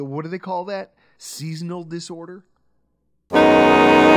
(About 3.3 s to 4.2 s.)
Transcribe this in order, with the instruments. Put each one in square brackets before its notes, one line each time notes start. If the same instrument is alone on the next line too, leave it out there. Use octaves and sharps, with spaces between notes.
[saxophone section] F#2 D#3 G#3 B3 D#4